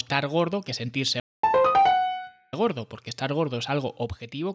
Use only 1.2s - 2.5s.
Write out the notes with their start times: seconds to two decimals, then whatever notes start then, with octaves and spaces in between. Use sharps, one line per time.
1.43 A5
1.54 C5
1.64 D#6
1.75 G5
1.85 F#5